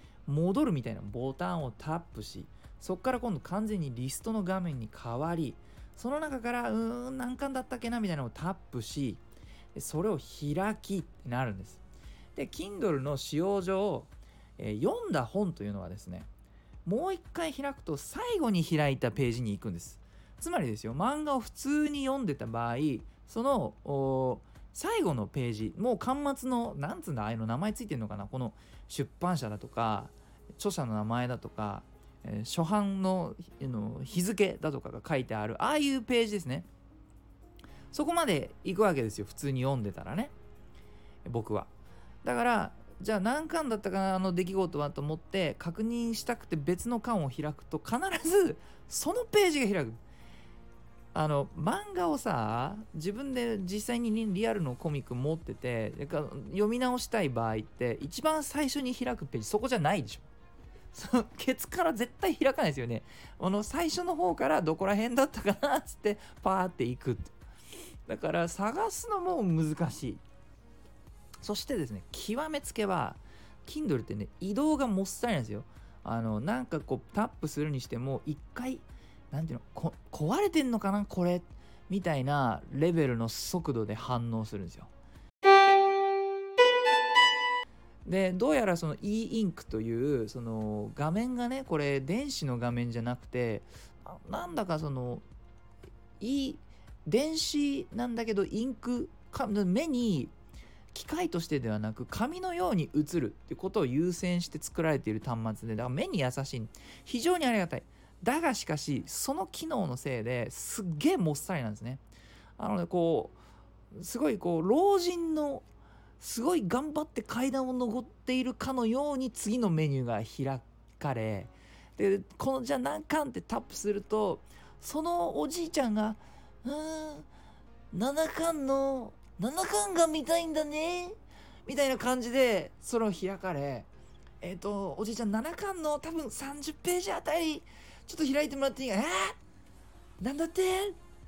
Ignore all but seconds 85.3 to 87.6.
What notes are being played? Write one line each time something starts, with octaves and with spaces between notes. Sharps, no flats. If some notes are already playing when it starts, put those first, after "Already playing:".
G4
B4
A5
B5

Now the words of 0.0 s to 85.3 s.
戻るみたいなボタンをタップしそこから今度完全にリストの画面に変わりその中からうーん何巻だったっけなみたいなのをタップしそれを開きってなるんです。で Kindle の使用上、えー、読んだ本というのはですねもう一回開くと最後に開いたページに行くんです。つまりですよ漫画を普通に読んでた場合その最後のページもう巻末のなんつうんだああいうの名前ついてるのかなこの出版社だとか著者の名前だとか、えー、初版のの日付だとかが書いてあるああいうページですね。そこまで行くわけですよ普通に読んでたらね。僕は。だからじゃあ何巻だったかなあの出来事はと思って確認したくて別の巻を開くと必ずそのページが開く。あの漫画をさ自分で実際にリアルのコミック持ってて読み直したい場合って一番最初に開くページそこじゃないでしょ。そのケツから絶対開かないですよね。あの最初の方からどこら辺だったかなっつってパーっていくだから探すのも難しい。そしてですね極めつけは Kindle ってね移動がもっさりなんですよ。あのなんかこうタップするにしても一回何ていうの壊れてんのかなこれみたいなレベルの速度で反応するんですよ。